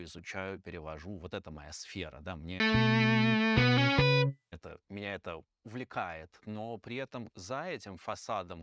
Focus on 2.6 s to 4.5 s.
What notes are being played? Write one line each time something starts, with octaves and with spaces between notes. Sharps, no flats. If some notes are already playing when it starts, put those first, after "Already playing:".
Already playing: A3
B2
B2 B3
C#4
C#3 B4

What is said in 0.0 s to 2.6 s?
изучаю, перевожу. Вот это моя сфера, да, мне